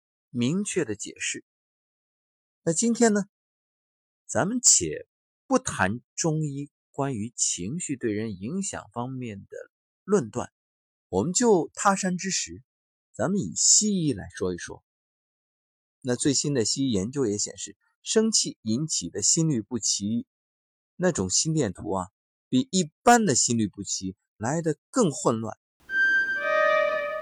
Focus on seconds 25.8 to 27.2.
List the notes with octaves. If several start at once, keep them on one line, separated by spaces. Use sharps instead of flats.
G6
D5 D#5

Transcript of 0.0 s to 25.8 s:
明确的解释。那今天呢，咱们且不谈中医关于情绪对人影响方面的论断，我们就他山之石。咱们以西医来说一说，那最新的西医研究也显示，生气引起的心律不齐，那种心电图啊，比一般的心律不齐来的更混乱、